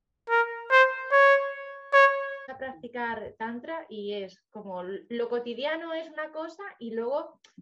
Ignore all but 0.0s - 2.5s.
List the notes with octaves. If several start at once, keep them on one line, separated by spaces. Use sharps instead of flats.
A#4
C5
C#5
C#5